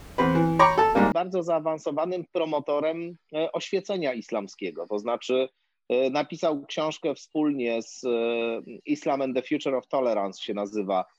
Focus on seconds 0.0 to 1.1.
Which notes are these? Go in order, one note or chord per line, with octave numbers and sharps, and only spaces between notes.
E2 C4 B4
E3
C#5 G5 A#5 B5 C#6 D6
A4 A5
G#2 G3 A#3